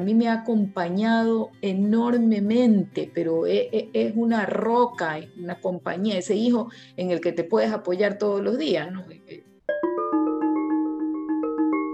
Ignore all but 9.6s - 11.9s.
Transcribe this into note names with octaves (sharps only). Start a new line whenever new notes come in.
D5
F4
A4
D#4
A#4
D#4
G4
D#4
A#4
D#4
G4
D#4
A#4
D#4
G4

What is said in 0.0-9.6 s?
mí me ha acompañado enormemente, pero e, e, es, una roca, una compañía, ese hijo en el que te puedes apoyar todos los días, ¿no? Eh,